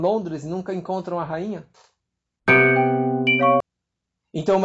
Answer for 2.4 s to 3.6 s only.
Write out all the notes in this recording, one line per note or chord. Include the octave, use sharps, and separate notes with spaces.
C3 B3 F#5 G6 C#7 D7
G5
D7 F#7
C#5 F5 C#6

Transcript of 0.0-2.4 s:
Londres e nunca encontram a rainha?